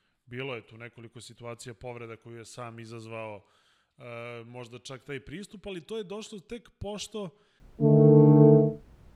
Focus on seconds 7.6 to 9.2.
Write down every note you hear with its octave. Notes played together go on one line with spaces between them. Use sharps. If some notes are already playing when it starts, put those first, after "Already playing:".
D3 D#3 A3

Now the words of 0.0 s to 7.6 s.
Bilo je tu nekoliko situacija povreda koju je sam izazvao, e, možda čak taj pristup, ali to je došlo tek pošto